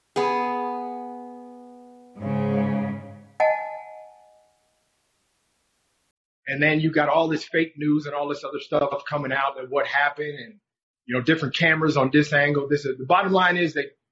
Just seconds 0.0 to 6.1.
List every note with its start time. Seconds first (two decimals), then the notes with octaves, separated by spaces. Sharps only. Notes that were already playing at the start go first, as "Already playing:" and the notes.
0.16 B3 G#4
2.17 G#2 C#3
3.40 D#5 F#5 G#5 A5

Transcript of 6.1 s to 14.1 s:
And then you got all this fake news and all this other stuff coming out and what happened and, you know, different cameras on this angle. This is the bottom line is they